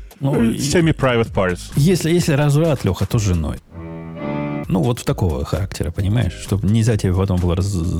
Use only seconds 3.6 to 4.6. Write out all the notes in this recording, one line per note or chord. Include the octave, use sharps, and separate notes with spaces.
E2
D2 E3 G3 D4 D5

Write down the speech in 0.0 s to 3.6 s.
Ну, Semi-private parts. Если, если разврат, Леха, то с женой.